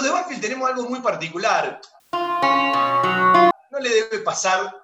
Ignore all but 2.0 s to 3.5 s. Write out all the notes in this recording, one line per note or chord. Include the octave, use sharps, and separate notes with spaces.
F4
C#4
B2
F#3
F4